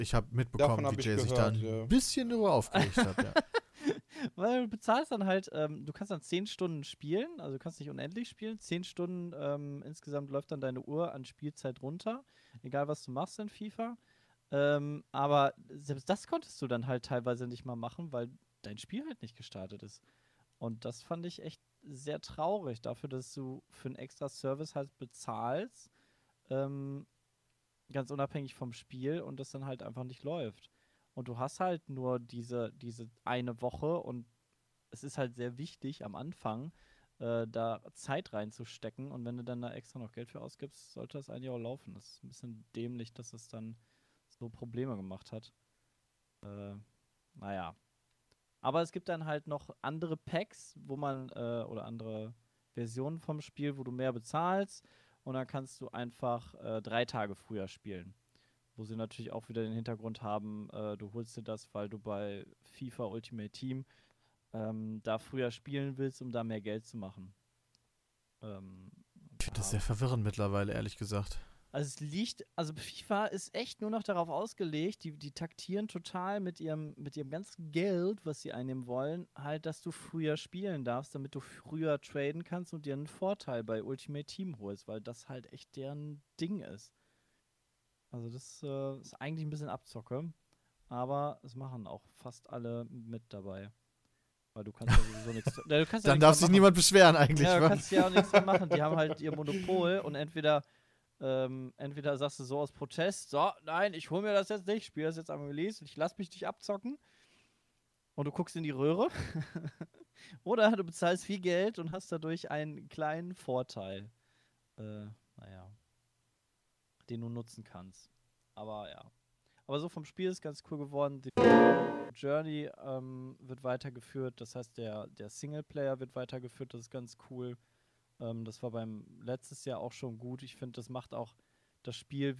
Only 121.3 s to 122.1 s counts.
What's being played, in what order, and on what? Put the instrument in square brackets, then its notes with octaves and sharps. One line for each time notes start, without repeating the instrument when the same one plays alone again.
[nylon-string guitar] B3
F3
A#3
D4
C#3